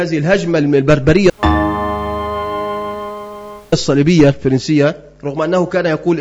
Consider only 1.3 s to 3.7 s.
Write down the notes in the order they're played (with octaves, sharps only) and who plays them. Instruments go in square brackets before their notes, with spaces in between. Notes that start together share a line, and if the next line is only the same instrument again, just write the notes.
[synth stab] D#2 D#4 A6 [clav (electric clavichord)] G#2 [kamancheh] G#3 C6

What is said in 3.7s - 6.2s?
الصليبية الفرنسية رغم أنه كان يقول